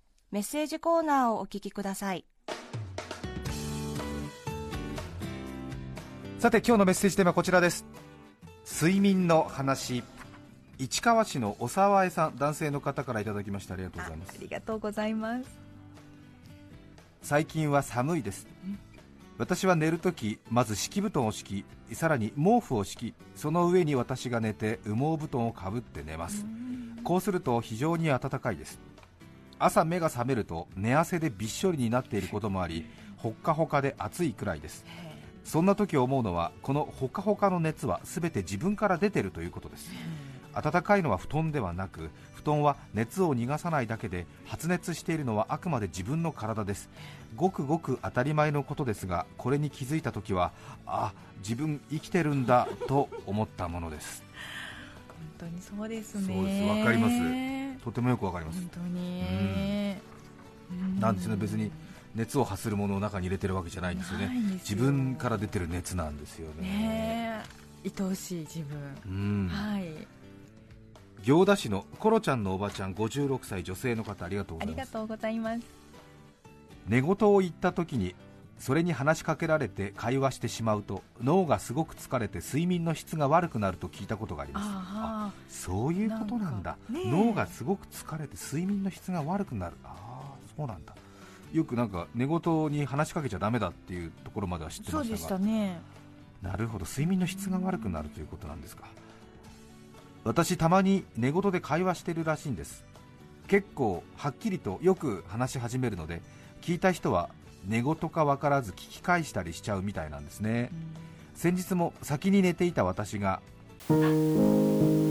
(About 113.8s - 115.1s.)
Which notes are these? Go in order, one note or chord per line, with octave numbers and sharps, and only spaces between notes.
D#3 A#4
G#3 C4
D#3